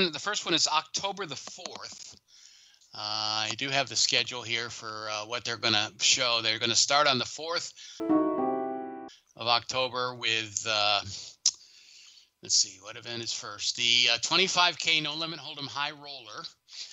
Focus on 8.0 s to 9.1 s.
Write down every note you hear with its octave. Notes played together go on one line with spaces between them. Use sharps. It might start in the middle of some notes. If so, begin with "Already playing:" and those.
Already playing: E4 A4
D#4 F#4
C4 G4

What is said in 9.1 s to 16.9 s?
of October with, uh, let's see, what event is first? The 25K No Limit Hold'em High Roller.